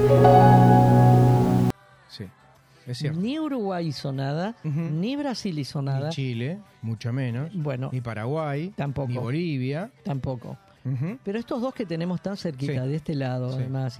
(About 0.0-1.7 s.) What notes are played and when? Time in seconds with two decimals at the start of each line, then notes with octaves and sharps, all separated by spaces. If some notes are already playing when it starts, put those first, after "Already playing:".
Already playing: B2 G#4
0.09 C#5
0.17 F#3
0.24 F#5
0.40 B2 G#5
0.65 F#3
0.88 B2
1.13 F#3
1.36 B2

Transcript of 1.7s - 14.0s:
Sí, es cierto. Ni Uruguay hizo nada, ni Brasil hizo nada. Ni Chile, mucho menos. Bueno, Ni Paraguay. Tampoco. Ni Bolivia. tampoco. Pero estos dos que tenemos tan cerquita Sí. de este lado, Sí. además,